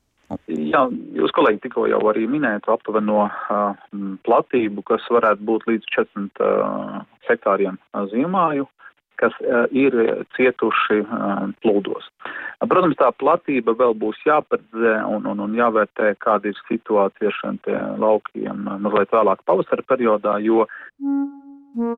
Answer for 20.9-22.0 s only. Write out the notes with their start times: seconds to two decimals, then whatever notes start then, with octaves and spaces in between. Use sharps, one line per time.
21.00 C#4
21.75 A#3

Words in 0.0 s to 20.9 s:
Jā, jūs kolēģi tikko jau arī minējāt aptuveno uh, platību, kas varētu būt līdz 40 uh, hektāriem uh, ziemāju, kas uh, ir cietuši uh, plūdos. Uh, protams, tā platība vēl būs jāparedzē un, un, un jāvērtē, kāda ir situācija ar šiem laukiem uh, mazliet vēlāk pavasara periodā, jo